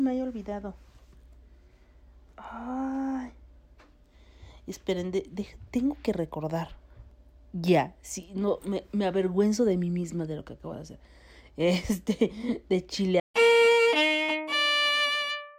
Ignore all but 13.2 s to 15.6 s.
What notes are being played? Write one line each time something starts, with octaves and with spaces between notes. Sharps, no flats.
A#4
D#4
D5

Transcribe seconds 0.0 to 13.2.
me haya olvidado. Ay. Esperen, tengo que recordar. Ya, sí, no, me, me, avergüenzo de mí misma de lo que acabo de hacer. Este, de chile